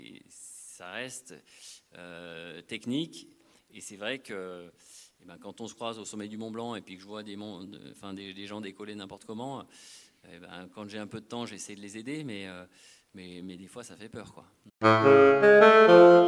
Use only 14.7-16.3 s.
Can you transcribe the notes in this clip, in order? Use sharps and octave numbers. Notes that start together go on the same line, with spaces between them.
A2
C#3
G#3
A3
F3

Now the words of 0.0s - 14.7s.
ça reste technique. Et c'est vrai que eh ben, quand on se croise au sommet du Mont Blanc et puis que je vois des, gens décoller n'importe comment, eh ben, quand j'ai un peu de temps, j'essaie de les aider, mais, euh, des fois ça fait peur.